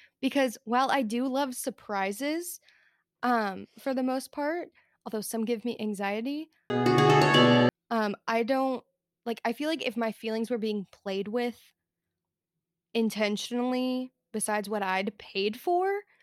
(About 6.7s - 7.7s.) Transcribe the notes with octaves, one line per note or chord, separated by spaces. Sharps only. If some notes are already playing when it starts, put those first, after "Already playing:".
Already playing: B2 B3 G#4
D3 F#4
G#4
A3 A4
C#5
B2 D5